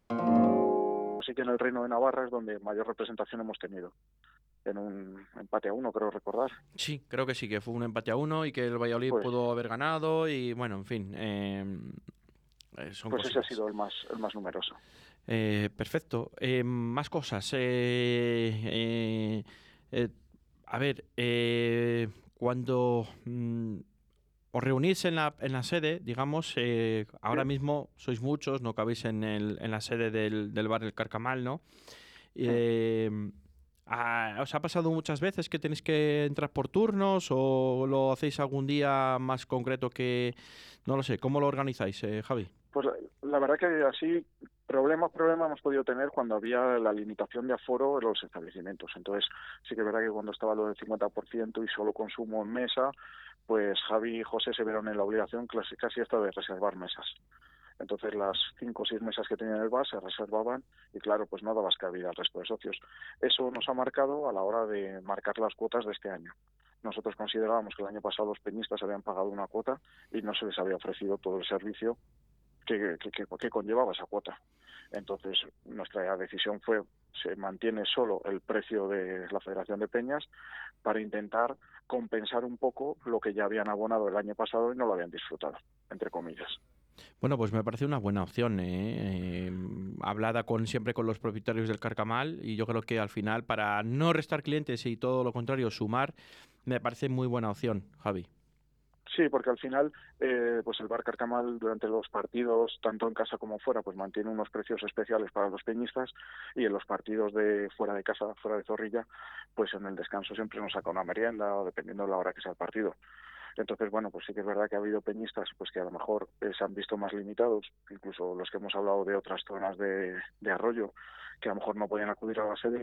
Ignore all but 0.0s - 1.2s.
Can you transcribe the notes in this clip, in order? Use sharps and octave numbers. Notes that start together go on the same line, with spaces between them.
A#2
F3
G#2
F#2
G#3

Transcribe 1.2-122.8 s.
sí que en el Reino de Navarra es donde mayor representación hemos tenido en un empate a uno, creo recordar. Sí, creo que sí, que fue un empate a uno y que el Valladolid pues pudo haber ganado y bueno, en fin. Eh, pues ese ha sido el más, el más numeroso. Eh, perfecto. Eh, más cosas. Eh, a ver, cuando mm, os reunís en la, en la sede, digamos, ahora mismo sois muchos, no cabéis en, el, en la sede del, del bar El Carcamal, ¿no? ¿Os ha pasado muchas veces que tenéis que entrar por turnos o lo hacéis algún día más concreto que... No lo sé, ¿cómo lo organizáis, Javi? Pues la, verdad que así problemas problemas hemos podido tener cuando había la limitación de aforo en los establecimientos. Entonces sí que es verdad que cuando estaba lo del 50% y solo consumo en mesa, pues Javi y José se vieron en la obligación casi, casi hasta de reservar mesas. Entonces las cinco o seis mesas que tenían el bar se reservaban y claro, pues no dabas cabida al resto de socios. Eso nos ha marcado a la hora de marcar las cuotas de este año. Nosotros considerábamos que el año pasado los peñistas habían pagado una cuota y no se les había ofrecido todo el servicio que, conllevaba esa cuota. Entonces, nuestra decisión fue se mantiene solo el precio de la Federación de Peñas para intentar compensar un poco lo que ya habían abonado el año pasado y no lo habían disfrutado, entre comillas. Bueno, pues me parece una buena opción, ¿eh? Eh, hablada con siempre con los propietarios del Carcamal y yo creo que al final para no restar clientes y todo lo contrario sumar, me parece muy buena opción, Javi. Sí, porque al final, eh, pues el Bar Carcamal durante los partidos, tanto en casa como fuera, pues mantiene unos precios especiales para los peñistas y en los partidos de fuera de casa, fuera de Zorrilla, pues en el descanso siempre nos saca una merienda, dependiendo de la hora que sea el partido. Entonces, bueno, pues sí que es verdad que ha habido peñistas pues que a lo mejor eh, se han visto más limitados, incluso los que hemos hablado de otras zonas de, de arroyo, que a lo mejor no podían acudir a la sede